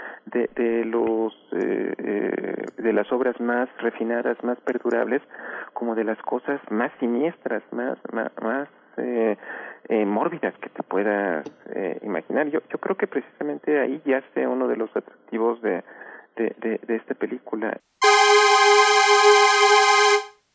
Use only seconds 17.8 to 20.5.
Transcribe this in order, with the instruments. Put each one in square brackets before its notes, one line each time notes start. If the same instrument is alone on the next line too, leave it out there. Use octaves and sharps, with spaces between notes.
[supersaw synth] G#4 G5 C6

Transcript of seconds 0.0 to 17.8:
de, de los de las obras más refinadas, más perdurables, como de las cosas más siniestras, más más, más mórbidas que te puedas imaginar. Yo yo creo que precisamente ahí yace uno de los atractivos de de, esta película,